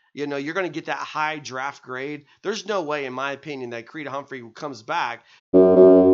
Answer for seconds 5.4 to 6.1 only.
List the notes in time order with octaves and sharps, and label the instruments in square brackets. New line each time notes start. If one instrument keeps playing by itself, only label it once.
[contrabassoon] F#2
F#2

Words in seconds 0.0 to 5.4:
You know, you're going to get that high draft grade. There's no way, in my opinion, that Creed Humphrey comes back